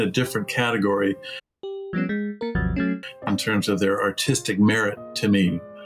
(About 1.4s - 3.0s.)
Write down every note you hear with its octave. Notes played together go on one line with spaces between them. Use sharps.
G4
F3 G3 B3 C#4
G#3
A#3 A#4
G#1 D#2 C3 F3 F#3 A6
F#3 A3 C#4